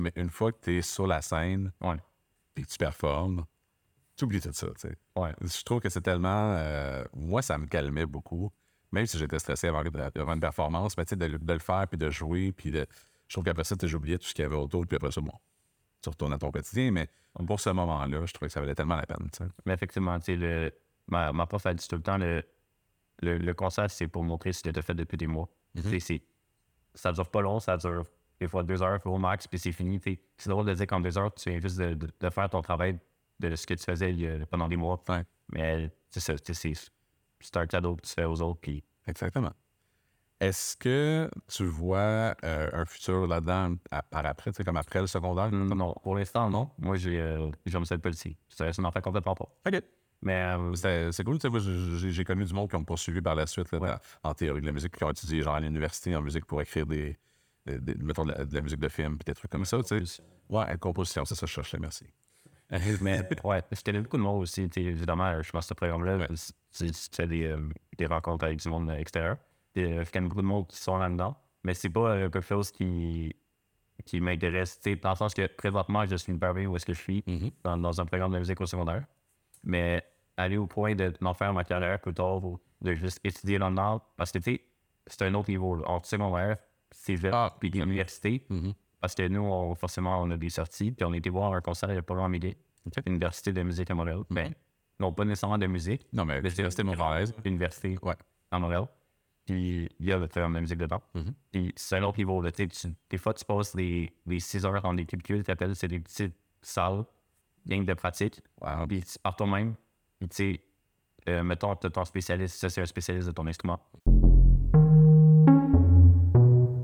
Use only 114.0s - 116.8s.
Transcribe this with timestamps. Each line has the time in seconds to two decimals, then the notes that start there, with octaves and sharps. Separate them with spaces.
114.07 F1
114.23 F1
114.74 D#3
115.47 C#4
115.73 F2
116.35 B2